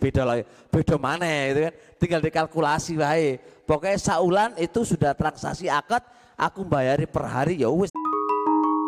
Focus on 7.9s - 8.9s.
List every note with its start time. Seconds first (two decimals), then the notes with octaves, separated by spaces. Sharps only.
7.95 D#4 B5
8.05 D#6
8.13 G#4 C#6
8.29 G#4 B5
8.46 D#4 A#5
8.64 D#4 C#6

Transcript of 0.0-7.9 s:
beda lagi beda mana itu kan? Tinggal dikalkulasi wae. Pokoknya saulan itu sudah transaksi akad aku bayari per hari ya wis